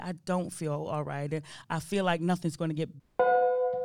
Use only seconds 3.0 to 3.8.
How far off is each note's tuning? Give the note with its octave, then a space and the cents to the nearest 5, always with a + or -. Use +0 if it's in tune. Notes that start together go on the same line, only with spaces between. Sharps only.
B4 +30 F#5 -40